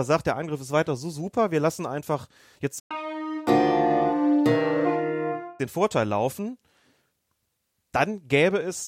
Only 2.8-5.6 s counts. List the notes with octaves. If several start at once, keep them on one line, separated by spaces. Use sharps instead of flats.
D#4
D2 D#3 F3 D4 F4
G2 C3 D#3
F4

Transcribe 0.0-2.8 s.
sagt, der Angriff ist weiter so super, wir lassen einfach jetzt